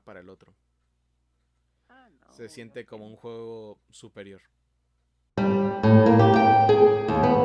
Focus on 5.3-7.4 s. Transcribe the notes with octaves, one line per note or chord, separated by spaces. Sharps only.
G3
A2
A#3
G4
G5
G#4
D#2
B3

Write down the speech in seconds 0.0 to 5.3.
para el otro. Ah, no. se siente como un juego superior.